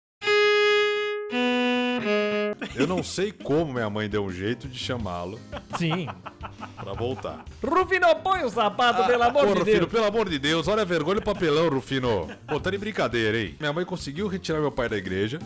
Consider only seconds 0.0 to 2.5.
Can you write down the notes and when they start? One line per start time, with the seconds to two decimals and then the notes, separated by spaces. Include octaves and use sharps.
0.23 G#4
1.32 B3
2.02 G#3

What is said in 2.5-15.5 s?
Eu não sei como minha mãe deu um jeito de chamá-lo Sim. pra voltar. Rufino, põe o sapato, pelo amor Pô, de Rufino, Deus. pelo amor de Deus, olha a vergonha do papelão, Rufino. Pô, tá de brincadeira, hein? Minha mãe conseguiu retirar meu pai da igreja.